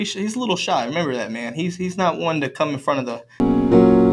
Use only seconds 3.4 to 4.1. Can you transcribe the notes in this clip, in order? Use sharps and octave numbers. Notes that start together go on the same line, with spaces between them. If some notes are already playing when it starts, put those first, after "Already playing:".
Already playing: B2 F#3 A#3 C#4 G#4
A#2 F#3 A#3 C#4